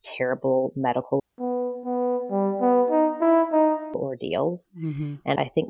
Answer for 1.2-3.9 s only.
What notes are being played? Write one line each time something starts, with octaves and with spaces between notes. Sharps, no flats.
B3
B3
G3
B3
D#4
E4
D#4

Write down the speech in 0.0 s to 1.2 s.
terrible medical